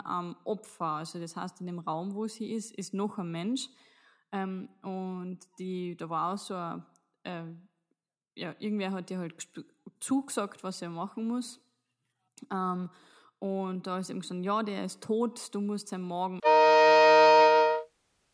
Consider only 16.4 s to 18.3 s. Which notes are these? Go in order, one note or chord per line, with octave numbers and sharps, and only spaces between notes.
A#4 D#5